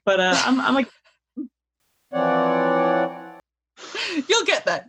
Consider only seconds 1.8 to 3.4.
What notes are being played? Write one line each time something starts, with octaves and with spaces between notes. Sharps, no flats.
E3 F3 C4 C#5 D5 F#5